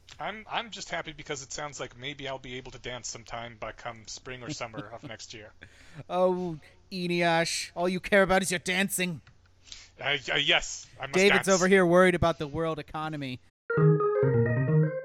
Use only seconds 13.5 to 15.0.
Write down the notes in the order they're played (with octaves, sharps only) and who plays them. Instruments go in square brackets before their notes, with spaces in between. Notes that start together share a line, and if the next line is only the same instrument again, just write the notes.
[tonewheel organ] A#4
[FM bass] D#3 [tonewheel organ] G#4
[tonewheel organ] G#4
C5
[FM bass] C3 [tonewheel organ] A#4
[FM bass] A#2
[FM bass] A#2 [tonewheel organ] D#5
[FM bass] C3
[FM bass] D#3 [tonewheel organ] A#4
[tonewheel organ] C5